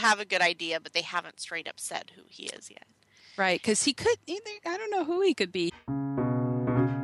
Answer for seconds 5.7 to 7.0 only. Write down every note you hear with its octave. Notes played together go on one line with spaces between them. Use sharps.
C#3
B2
B2
C#3